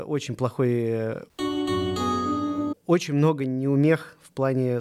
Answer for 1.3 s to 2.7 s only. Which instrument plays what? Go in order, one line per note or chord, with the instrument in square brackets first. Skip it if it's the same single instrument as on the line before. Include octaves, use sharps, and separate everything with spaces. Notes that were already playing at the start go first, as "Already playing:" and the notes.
[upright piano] D4 [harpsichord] F#4
[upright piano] F#2 [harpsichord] F#4
[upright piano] B3 [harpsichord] G#4
[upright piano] D4
D4